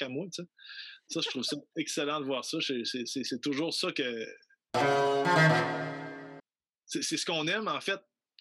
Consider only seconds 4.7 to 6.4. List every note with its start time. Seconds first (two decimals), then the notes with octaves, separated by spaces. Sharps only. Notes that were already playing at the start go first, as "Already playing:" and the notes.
4.74 A#2
4.80 C#3
5.25 F3
5.36 D#3
5.49 A#2